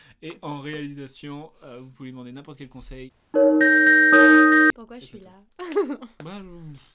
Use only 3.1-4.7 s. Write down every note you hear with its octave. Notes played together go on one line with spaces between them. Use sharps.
D#4 A#4 C#5
G6 A#6
G6 A#6
D#4 A#4 C#5 D#6 G6
G6 A#6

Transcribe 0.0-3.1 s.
et en réalisation. Vous pouvez demander n'importe quel conseil.